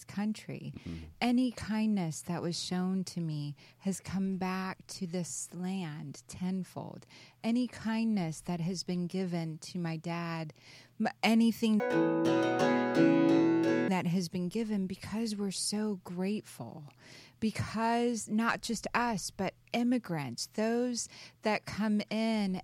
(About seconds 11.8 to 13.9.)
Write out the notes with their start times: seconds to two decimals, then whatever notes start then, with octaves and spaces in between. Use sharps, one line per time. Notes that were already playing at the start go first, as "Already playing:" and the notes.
Already playing: B3 B4 C#5
11.90 E3 A3 D#5
12.25 B2 F#3 B3 D#5
12.43 D#5
12.59 B2 G#3 B3 C#5
12.95 C#3 E3 B3
13.29 B2 A3
13.63 B2 A3 C#5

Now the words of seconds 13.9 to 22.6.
that has been given because we're so grateful. Because not just us, but immigrants, those that come in